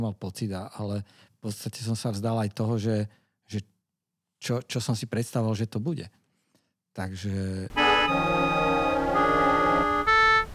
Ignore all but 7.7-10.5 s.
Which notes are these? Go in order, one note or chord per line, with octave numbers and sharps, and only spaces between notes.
B3 D4 G#4 A4 G#5 B5
D#3 F3 C#4 D#6
D4 G#4
A4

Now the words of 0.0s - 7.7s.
mal pocit, ale v podstate som sa vzdal aj toho, že, že čo, čo som si predstavoval, že to bude. Takže